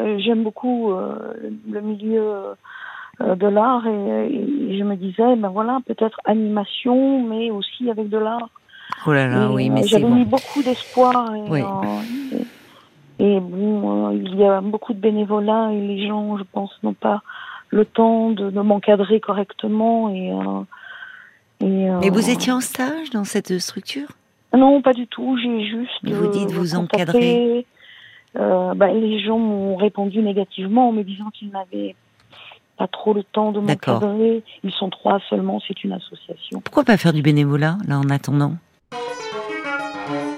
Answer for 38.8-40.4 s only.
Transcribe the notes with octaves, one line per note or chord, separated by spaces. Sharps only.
A#3
B4
A4
G#3
D#4
C#4
D#5
G2
C#3
D4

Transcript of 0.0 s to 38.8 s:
j'aime beaucoup le milieu de l'art et, et, je me disais, ben voilà, peut-être animation, mais aussi avec de l'art. Oh là là, oui, mais j'avais mis beaucoup d'espoir. Oui. Et bon, euh, il y a beaucoup de bénévolat et les gens, je pense, n'ont pas le temps de, de m'encadrer correctement. Et, euh, et Mais vous étiez en stage dans cette structure? Non, pas du tout. J'ai juste. vous dites vous encadrer. Euh, bah, les gens m'ont répondu négativement en me disant qu'ils n'avaient pas trop le temps de m'encadrer. Ils sont trois seulement, c'est une association. Pourquoi pas faire du bénévolat, là, en attendant?